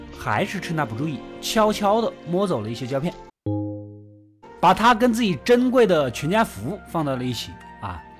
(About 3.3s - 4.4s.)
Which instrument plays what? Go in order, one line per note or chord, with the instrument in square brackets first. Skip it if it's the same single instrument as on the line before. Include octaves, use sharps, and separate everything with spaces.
[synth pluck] G#2